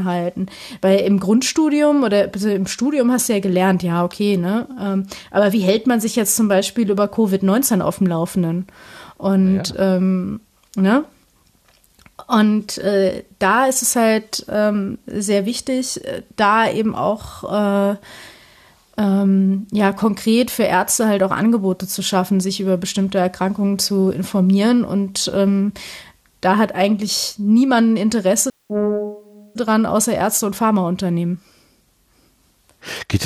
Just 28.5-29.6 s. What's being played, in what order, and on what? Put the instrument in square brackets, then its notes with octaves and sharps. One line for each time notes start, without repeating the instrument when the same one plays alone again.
[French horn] G#3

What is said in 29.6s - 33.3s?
dran, außer Ärzte und Pharmaunternehmen. Geht